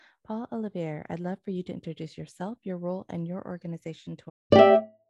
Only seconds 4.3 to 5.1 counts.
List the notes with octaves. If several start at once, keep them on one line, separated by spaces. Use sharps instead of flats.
G4 D5 E5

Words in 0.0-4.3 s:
Paul Olivier, I'd love for you to introduce yourself, your role, and your organization to